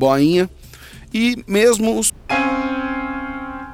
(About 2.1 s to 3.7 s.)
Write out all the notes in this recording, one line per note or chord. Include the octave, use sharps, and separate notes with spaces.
C4 C#4 F5 G#5 D#7